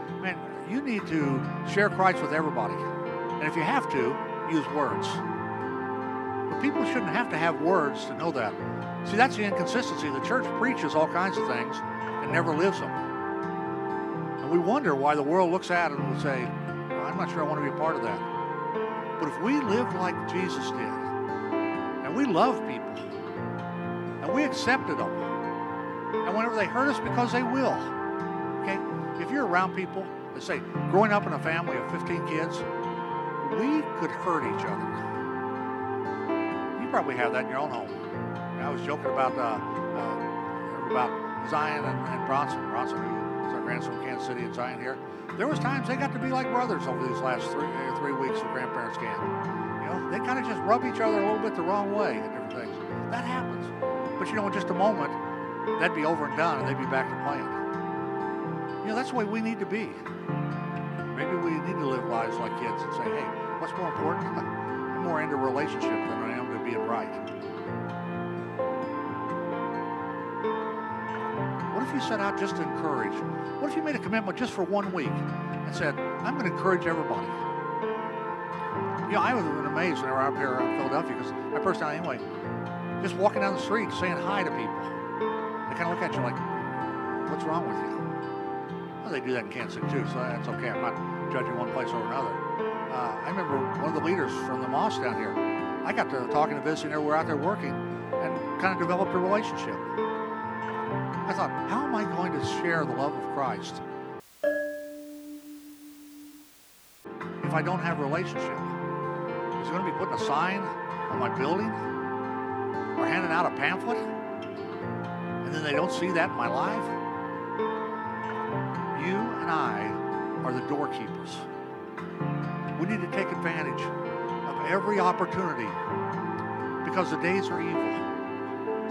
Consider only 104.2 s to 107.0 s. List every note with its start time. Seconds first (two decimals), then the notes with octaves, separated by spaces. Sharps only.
104.44 D4 D5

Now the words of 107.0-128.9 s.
if I don't have a relationship? Is it going to be putting a sign on my building or handing out a pamphlet and then they don't see that in my life? You and I are the doorkeepers. We need to take advantage of every opportunity because the days are evil.